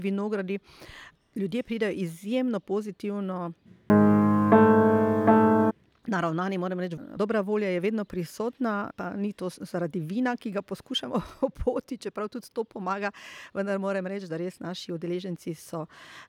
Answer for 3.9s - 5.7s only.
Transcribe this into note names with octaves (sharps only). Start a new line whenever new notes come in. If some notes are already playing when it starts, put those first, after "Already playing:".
Already playing: G#2 D#3 G#3
A3
A3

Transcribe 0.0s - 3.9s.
vinogradi. Ljudje pridejo izjemno pozitivno